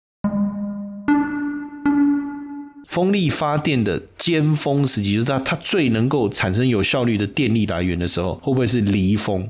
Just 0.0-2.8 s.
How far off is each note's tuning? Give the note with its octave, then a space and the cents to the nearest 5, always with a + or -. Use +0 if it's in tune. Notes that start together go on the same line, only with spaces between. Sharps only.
G#3 -40
D4 -15
D4 -45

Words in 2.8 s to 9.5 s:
风力发电的尖峰时期就是它它最能够产生有效率的电力来源的时候，会不会是离峰？